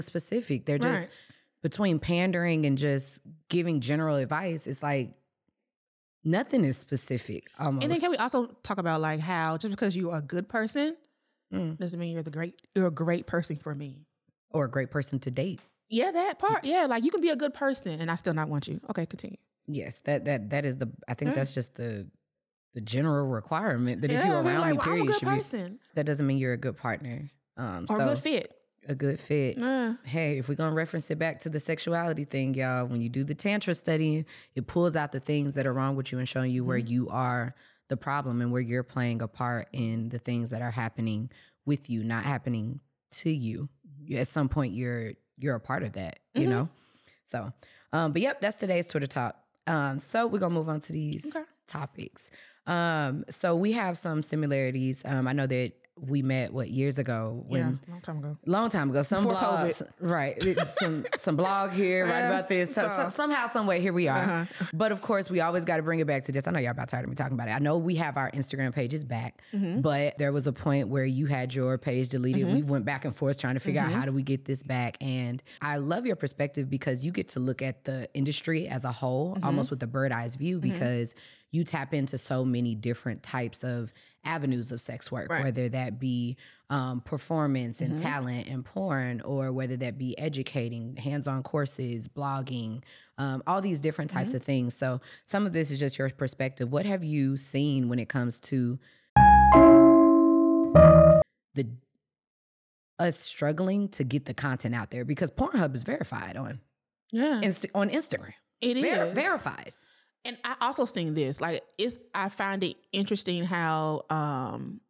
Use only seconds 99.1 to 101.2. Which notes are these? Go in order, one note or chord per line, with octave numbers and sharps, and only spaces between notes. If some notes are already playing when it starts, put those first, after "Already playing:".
C2 G#5
C#4 E4 E5 C6
D#2 E3 D5 D#5